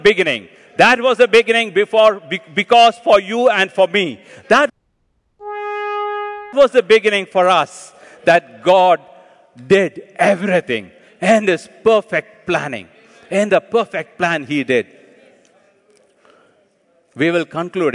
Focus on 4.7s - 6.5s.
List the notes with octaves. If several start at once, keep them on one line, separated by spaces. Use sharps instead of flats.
G#4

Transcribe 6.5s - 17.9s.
was the beginning for us. That God did everything in his perfect planning. In the perfect plan he did. We will conclude